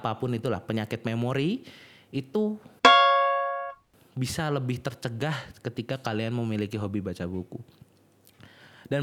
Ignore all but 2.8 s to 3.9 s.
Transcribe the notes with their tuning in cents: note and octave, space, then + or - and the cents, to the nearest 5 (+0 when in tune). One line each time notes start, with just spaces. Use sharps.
C#5 +0 F5 +5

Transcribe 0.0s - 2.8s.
apa pun itulah penyakit memori itu